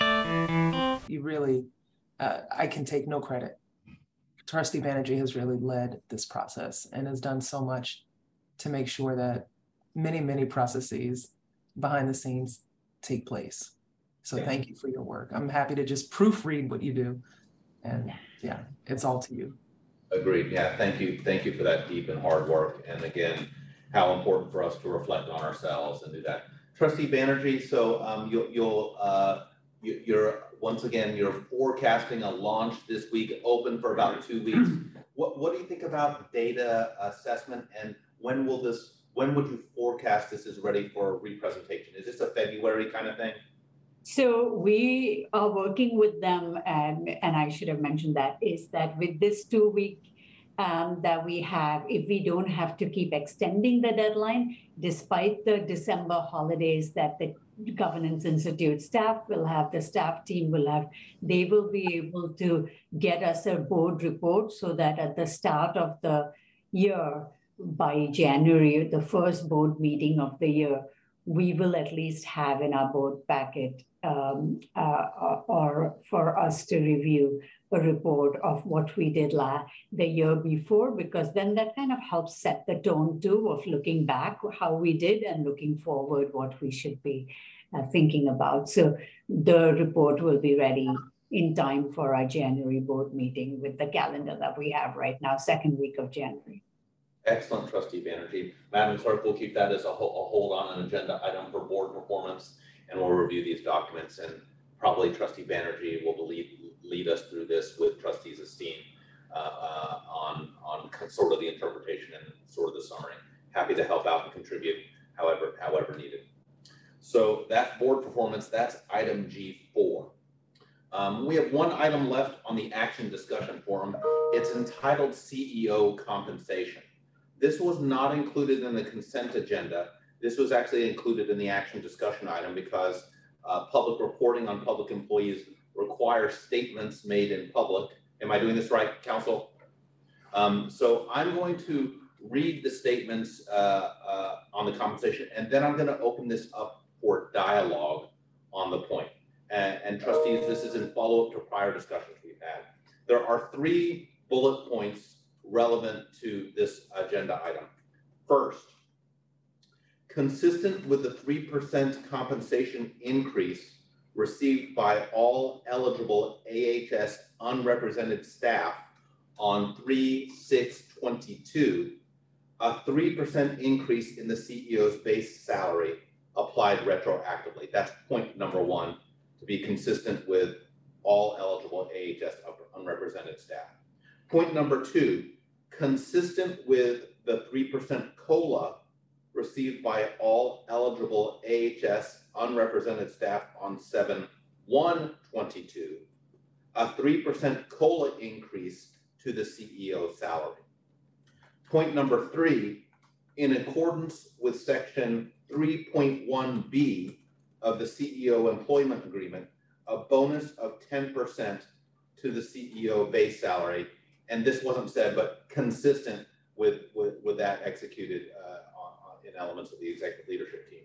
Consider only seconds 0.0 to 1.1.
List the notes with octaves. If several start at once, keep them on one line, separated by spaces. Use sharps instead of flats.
A3 D5
E3
E3
C4